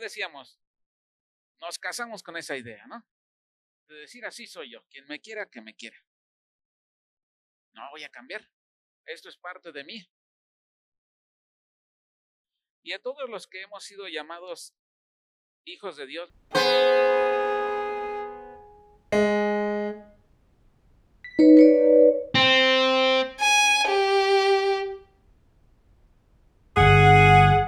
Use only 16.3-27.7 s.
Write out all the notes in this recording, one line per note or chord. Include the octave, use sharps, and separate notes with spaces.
B3 G#4 C5
G#3
B6
D#4 B4 C#5
B4 C#5 D5
C4
G#5
G4
G1 G2 G#4 F#5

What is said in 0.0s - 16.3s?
decíamos? Nos casamos con esa idea, ¿no? De decir, así soy yo. Quien me quiera, que me quiera. No voy a cambiar. Esto es parte de mí. Y a todos los que hemos sido llamados hijos de Dios,